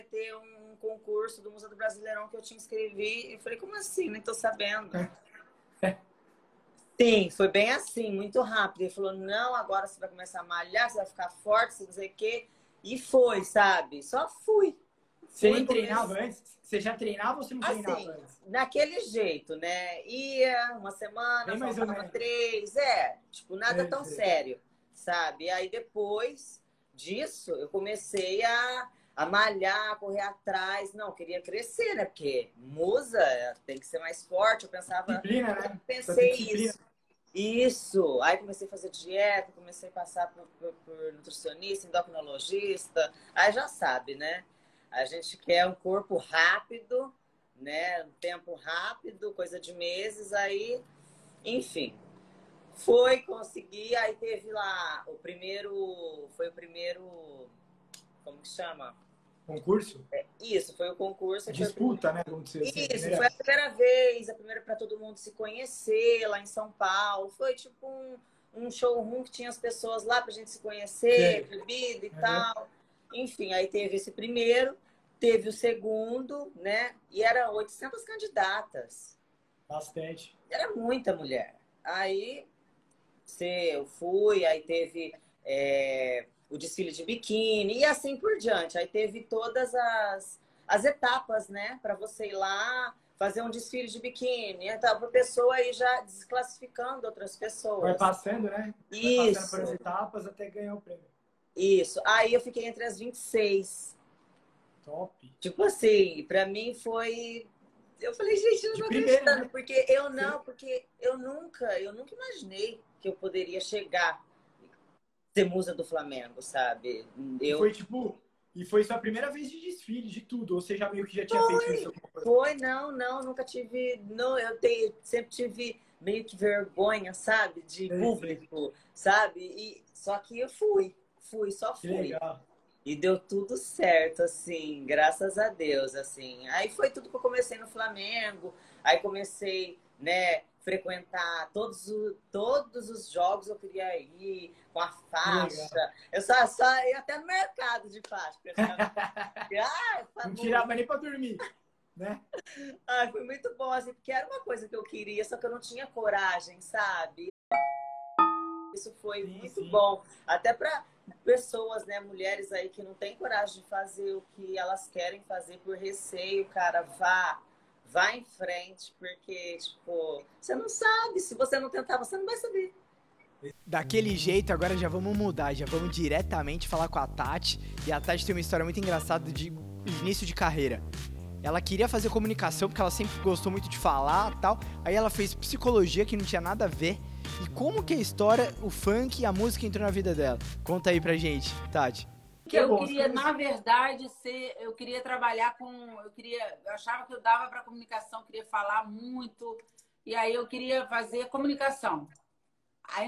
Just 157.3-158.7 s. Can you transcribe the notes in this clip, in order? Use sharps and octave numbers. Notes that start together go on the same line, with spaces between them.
F5 G#5
E4 A5 D#6